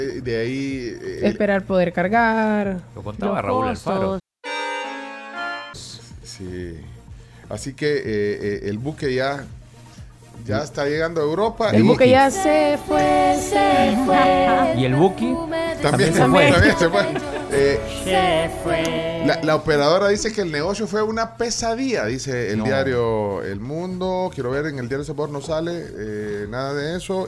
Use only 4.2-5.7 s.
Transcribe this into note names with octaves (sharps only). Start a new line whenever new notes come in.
D4 G#4 B4 C5 A#5
A3 C#4
A#2 D4 F4 C6